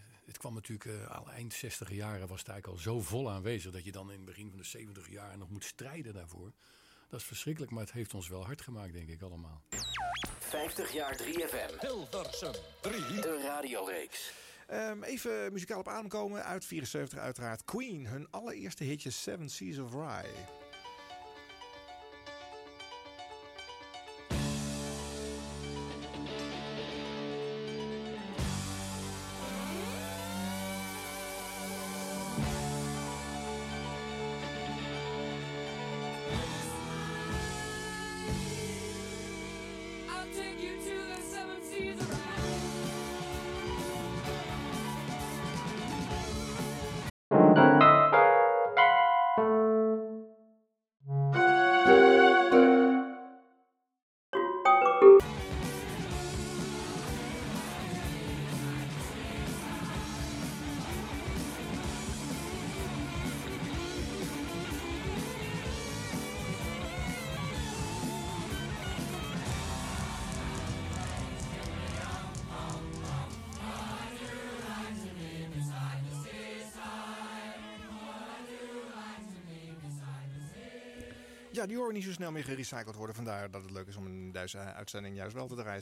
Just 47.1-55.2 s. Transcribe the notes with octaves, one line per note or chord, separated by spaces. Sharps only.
D3 D#3 F3 F#3 G#3 A3
D3 C4 E4 A#4 C#5 F#6
D#5 E5 C6 D#6 E6
G#4 A#4 B4 C#5 F5
F5 F#5 B5 C6
A3
C#3
F4 C#5 F#5
C4 G4 A#4
C4 F4 A#4 D5
F4 F#4 C#5
C#5 G5 D#6
B4 D6
E4 G4 A4